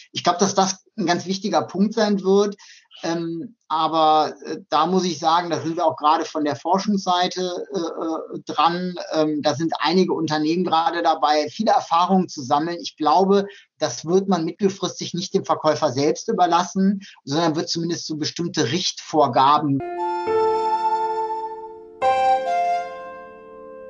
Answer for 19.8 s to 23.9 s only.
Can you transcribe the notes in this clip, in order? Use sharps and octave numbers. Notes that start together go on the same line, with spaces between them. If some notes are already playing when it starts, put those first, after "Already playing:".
Already playing: F4
A5
A4
C5 G5
F5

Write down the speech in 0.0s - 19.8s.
ich glaube, dass das ein ganz wichtiger Punkt sein wird, Ähm, aber äh, da muss ich sagen, da sind wir auch gerade von der Forschungsseite äh, äh, dran. Ähm, da sind einige Unternehmen gerade dabei, viele Erfahrungen zu sammeln. Ich glaube, das wird man mittelfristig nicht dem Verkäufer selbst überlassen, sondern wird zumindest so bestimmte Richtvorgaben